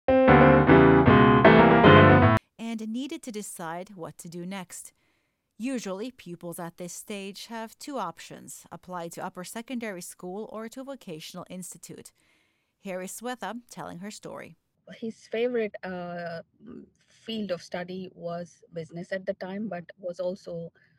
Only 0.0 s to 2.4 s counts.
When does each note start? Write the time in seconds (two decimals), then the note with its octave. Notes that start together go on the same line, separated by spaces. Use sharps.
0.08 C4
0.28 D#2 D3 G3 B3
0.41 C4
0.67 E2 C#3 E3 G3
1.06 C#2 B2 G#3
1.44 C2 C3 E3 G3 A3
1.58 A#3
1.71 A#3
1.84 G2 D3 F3 G#3
1.96 A3
2.10 B3
2.22 A2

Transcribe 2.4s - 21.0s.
and needed to decide what to do next. Usually, pupils at this stage have two options apply to upper secondary school or to a vocational institute. Here is Shweta telling her story. His favorite uh, field of study was business at the time, but was also